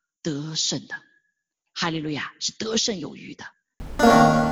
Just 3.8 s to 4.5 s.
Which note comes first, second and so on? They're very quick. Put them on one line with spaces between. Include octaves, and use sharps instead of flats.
D4 A#3 C#4 D#3